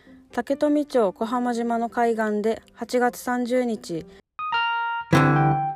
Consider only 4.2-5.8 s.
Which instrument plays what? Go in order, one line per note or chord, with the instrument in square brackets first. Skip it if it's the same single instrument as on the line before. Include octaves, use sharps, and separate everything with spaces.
[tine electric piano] D#6
A#5 F6
[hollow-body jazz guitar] C2 D3 E3 [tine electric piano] C4
[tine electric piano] G5